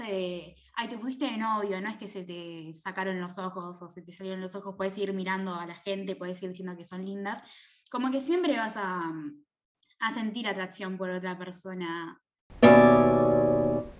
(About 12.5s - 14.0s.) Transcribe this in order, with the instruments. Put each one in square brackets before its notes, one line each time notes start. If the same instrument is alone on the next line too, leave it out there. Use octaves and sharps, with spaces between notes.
[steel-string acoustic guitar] D#2 B2 C#4 D5 E5